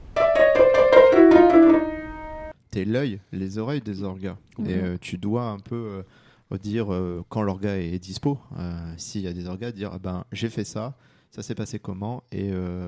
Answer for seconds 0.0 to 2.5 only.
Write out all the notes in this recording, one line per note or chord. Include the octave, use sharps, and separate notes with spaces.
D5 E5
C#5 D#5
C5 D5
C5 D5
A#4 C5
E4 F#4
D#4 F4
D4 E4
D4
D#4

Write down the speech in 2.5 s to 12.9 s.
t'es l'œil, les oreilles des orgas. Et euh, tu dois un peu euh, dire euh, quand l'orga est dispo, s'il y a des orgas, dire ah ben j'ai fait ça, ça s'est passé comment et